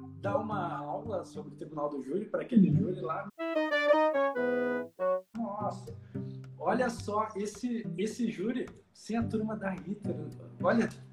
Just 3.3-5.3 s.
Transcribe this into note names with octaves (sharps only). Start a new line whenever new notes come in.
E4 E5
D#4 D#5
D4 D5
D5
D#4 D#5
C#4 C#5
G#2 E3 B3 B4
F#3 F#4